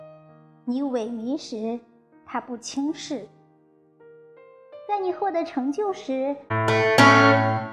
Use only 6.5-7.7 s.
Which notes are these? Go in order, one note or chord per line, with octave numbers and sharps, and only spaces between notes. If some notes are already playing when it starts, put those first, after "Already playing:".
Already playing: A2
A3
A2 A3 C#4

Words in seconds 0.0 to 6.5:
你萎靡时她不轻视。在你获得成就时，